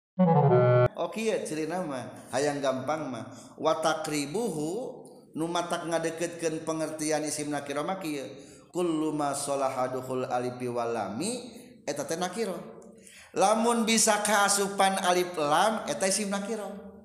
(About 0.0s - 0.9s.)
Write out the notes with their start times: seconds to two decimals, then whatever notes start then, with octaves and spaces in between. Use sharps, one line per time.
0.19 F#3
0.26 E3
0.34 D3
0.42 C#3
0.50 B2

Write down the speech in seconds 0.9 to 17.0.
Oke ya ciri nama hayang gampang mah. Watakribuhu numata ngadeketkeun pengertian isim nakiro kieu. Kullu ma salaha dukhul alifi walami eta teh nakiro. Lamun bisa kaasupan alif lam eta isim nakiro.